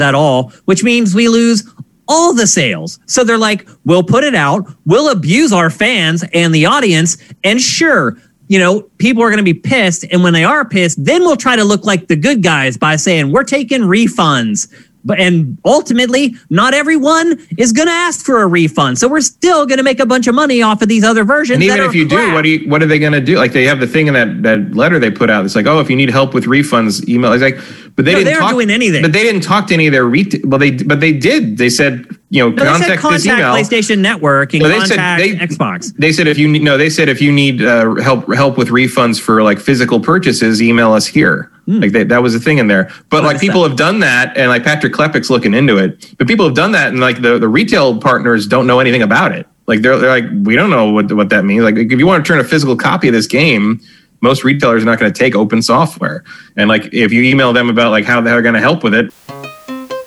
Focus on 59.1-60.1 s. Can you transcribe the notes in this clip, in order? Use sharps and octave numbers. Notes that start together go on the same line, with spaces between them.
C#3
D#5
C4
C5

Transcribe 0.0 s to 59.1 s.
at all, which means we lose all the sales. So they're like, we'll put it out, we'll abuse our fans and the audience, and sure, you know, people are going to be pissed. And when they are pissed, then we'll try to look like the good guys by saying, we're taking refunds. But and ultimately, not everyone is going to ask for a refund. So we're still going to make a bunch of money off of these other versions. And even if you do, what do you, what are they going to do? Like they have the thing in that that letter they put out. It's like, oh, if you need help with refunds, email. It's like, but they No, didn't talk, doing anything. But they didn't talk to any of their retail. Well, they but they did. They said, you know, No, they said contact, this email. PlayStation Network and No, they said contact they- Xbox. They said if you need no, they said if you need uh, help help with refunds for like physical purchases, email us here. Like they, that was a thing in there. But. Oh, like people that. have done that, and like Patrick Klepek's looking into it. But people have done that, and like the, the retail partners don't know anything about it. Like they're, they're like, we don't know what what that means. Like if you want to turn a physical copy of this game, most retailers are not going to take open software. And like if you email them about like how they're going to help with it,